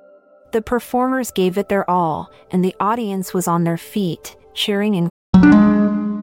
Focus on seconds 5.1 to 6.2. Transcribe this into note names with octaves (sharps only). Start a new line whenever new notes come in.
F#3
D4
G#3